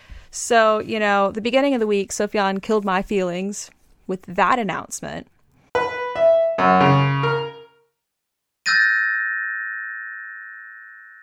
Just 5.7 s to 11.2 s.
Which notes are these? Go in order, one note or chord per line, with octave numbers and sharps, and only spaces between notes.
B4
E5
F#2
C#3
A#4
E6 F#6 G6 A6 A#6 D#7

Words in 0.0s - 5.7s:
So, you know, the beginning of the week, Sufjan killed my feelings with that announcement.